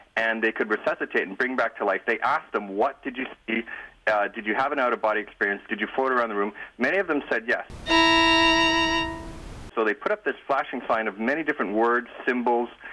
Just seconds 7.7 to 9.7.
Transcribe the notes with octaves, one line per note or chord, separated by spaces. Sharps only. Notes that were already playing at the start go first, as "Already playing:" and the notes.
E4 A#5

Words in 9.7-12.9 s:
So they put up this flashing sign of many different words, symbols,